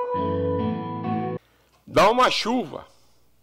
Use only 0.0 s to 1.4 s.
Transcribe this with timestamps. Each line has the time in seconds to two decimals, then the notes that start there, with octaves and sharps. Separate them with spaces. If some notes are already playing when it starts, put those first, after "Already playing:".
Already playing: B4
0.14 F#2 E3 A3
0.59 A2 E3 B3
1.04 A2 E3 B3 F#4